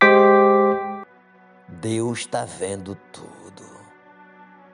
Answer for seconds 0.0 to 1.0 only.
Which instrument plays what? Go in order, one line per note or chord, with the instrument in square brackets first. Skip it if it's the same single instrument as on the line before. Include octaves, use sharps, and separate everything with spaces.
[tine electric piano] G#3 G4 C5 G5 D6 B6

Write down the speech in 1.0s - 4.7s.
Deus está vendo tudo.